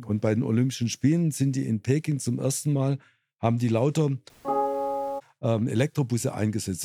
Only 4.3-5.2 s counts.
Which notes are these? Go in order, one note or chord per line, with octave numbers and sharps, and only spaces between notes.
C#4 G#4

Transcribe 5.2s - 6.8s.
ähm, Elektrobusse eingesetzt.